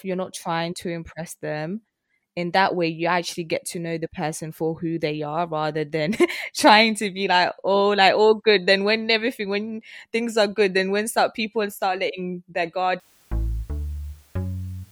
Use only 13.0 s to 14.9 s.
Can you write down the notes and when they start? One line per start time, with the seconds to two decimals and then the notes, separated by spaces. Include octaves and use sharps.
13.32 A1
13.70 D2
14.35 F#2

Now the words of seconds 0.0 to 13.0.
You're not trying to impress them. In that way, you actually get to know the person for who they are rather than trying to be like, oh, like all good. Then when everything, when things are good, then when start people start letting their guard